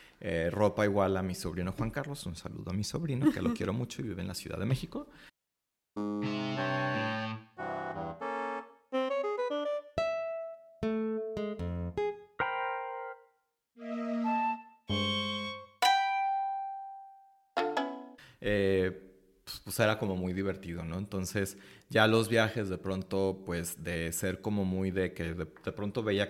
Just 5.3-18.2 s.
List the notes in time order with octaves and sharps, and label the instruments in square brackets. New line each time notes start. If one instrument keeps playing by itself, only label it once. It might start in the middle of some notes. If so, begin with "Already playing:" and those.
[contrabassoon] G#2
[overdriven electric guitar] C3 E5
[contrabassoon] G2 [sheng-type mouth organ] C#5 G5 A5
[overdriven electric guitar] A2
[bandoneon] G2 C3 E3 F#4
E2 G2
A#3 C#4 A4
[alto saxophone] C4
C#5
G#4
B4
D4
D5
[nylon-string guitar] E5
A3
G#3
F2
G#4
[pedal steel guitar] A#4 C5 G5 A#5 B5
[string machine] A#3 D#5 E5
[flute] A5
[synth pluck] G2 [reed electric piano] G#3 [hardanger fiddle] C5 C#6 [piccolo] G7
[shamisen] F#5 [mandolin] G5 B5
[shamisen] D3 F4 F5
B3 C#4 E4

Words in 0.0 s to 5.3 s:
eh, ropa igual a mi sobrino Juan Carlos. Un saludo a mi sobrino, que lo quiero mucho y vive en la Ciudad de México.